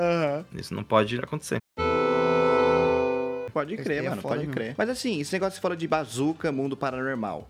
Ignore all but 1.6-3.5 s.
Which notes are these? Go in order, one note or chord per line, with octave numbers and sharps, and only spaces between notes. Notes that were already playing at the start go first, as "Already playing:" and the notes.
E2 C3 A4 B4